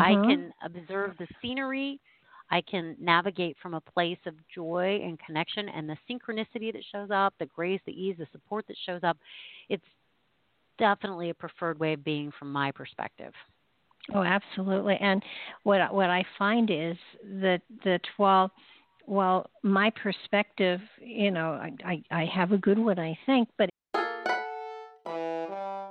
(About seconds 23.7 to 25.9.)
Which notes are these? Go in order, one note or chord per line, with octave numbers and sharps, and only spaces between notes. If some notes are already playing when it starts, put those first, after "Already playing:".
A#3 F4 G#4 A4
A4 F#5 B5
E3 B5
G3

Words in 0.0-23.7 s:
I can observe the scenery. I can navigate from a place of joy and connection and the synchronicity that shows up, the grace, the ease, the support that shows up. It's definitely a preferred way of being from my perspective. Oh, absolutely. And what what I find is that that while well, my perspective, you know, I, I, I have a good one, I think, but